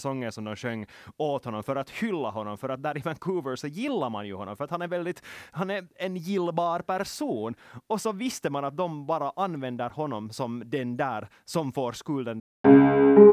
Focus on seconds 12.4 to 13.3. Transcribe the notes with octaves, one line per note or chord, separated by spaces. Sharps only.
C#2
G#3